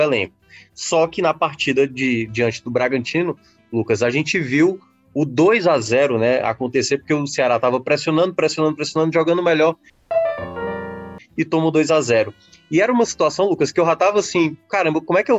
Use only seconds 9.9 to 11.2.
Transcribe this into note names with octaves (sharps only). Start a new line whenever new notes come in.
E5
D5
F2 C#5
G3 A#4
D5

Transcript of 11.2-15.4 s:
e tomou 2 a 0 E era uma situação, Lucas, que eu já tava assim, caramba, como é que eu